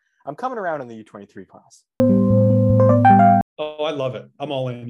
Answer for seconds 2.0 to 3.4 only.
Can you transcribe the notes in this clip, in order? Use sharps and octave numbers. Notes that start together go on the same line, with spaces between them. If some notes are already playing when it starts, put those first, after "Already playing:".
Already playing: A2 B3 C5
G3
A2
B3
A2
C5
B3 D5
G5
G3
F5